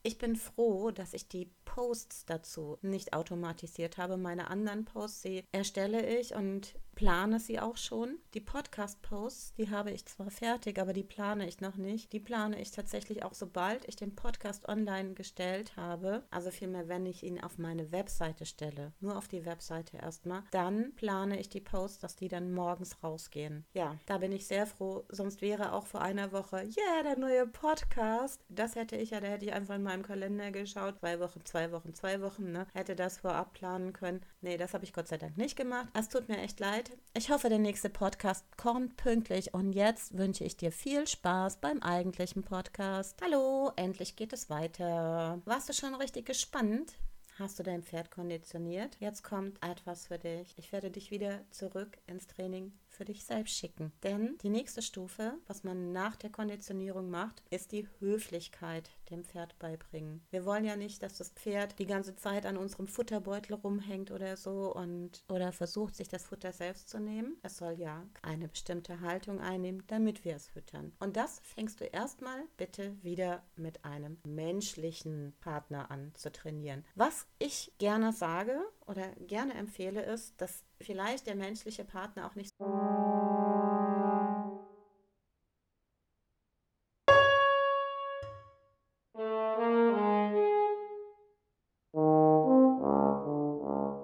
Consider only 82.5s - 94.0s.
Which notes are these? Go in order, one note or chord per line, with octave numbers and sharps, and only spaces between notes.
G3 G#3
C#5
A3
A#3
G#3
G#4
D#3
C4
C#2
D3
C#2